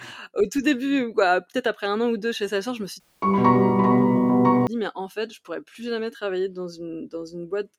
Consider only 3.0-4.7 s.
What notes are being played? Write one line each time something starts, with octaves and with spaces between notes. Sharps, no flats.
G3 C#6
B2 B5
A#5 C#6
G3
G3
B5
B2 A#5 C#6
B2
B2
B2
B2 A#5 C#6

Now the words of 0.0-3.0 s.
au tout début quoi peut-être après un an ou deux chez Salesforce je me suis